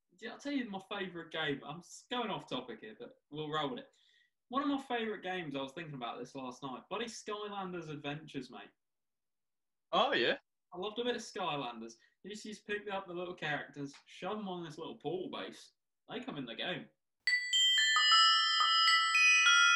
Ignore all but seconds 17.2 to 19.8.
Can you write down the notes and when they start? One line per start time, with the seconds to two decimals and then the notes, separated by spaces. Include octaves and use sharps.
17.27 B6
17.53 G7
17.78 A6
17.96 D#6
18.12 E6
18.60 D#6
18.88 B6
19.15 D#7
19.46 F6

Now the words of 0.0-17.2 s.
yeah, I'll tell you my favourite game. I'm going off topic here, but we'll roll with it. One of my favourite games. I was thinking about this last night. Bloody Skylanders Adventures, mate. Oh, yeah. I loved a bit of Skylanders. You just used to pick up the little characters, shove them on this little pool base. They come in the game.